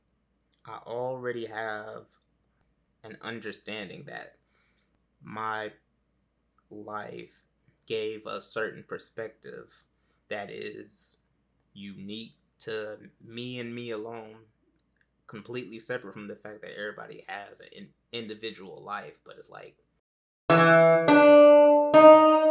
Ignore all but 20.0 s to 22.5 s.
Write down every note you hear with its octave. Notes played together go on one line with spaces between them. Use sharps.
E3
D4
D#4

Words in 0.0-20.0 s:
I already have an understanding that my life gave a certain perspective that is unique to me and me alone, completely separate from the fact that everybody has an individual life, but it's like